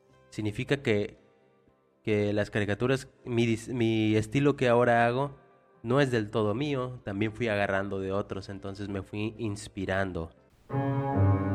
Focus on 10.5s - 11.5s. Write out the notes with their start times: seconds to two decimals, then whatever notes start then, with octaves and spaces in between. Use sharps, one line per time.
10.70 C#3
11.13 G2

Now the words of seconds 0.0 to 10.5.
significa que, que las caricaturas, mi, mi estilo que ahora hago, no es del todo mío, también fui agarrando de otros, entonces me fui inspirando,